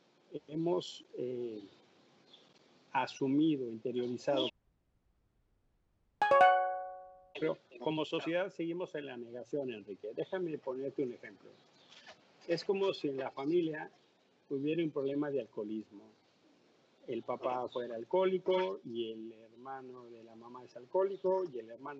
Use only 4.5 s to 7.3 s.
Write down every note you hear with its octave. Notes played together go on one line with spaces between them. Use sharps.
G#5
C#5
F#5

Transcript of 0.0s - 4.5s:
hemos eh, asumido, interiorizado.